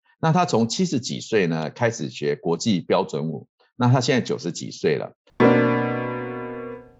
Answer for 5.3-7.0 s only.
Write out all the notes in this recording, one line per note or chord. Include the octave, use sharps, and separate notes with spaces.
B2 A#3 C4 D4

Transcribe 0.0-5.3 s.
那他从七十几岁呢开始学国际标准舞，那他现在九十几岁了。